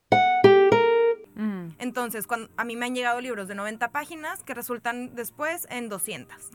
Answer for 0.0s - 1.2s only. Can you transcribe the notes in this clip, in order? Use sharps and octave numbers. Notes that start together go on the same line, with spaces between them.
F#5
G4
A#4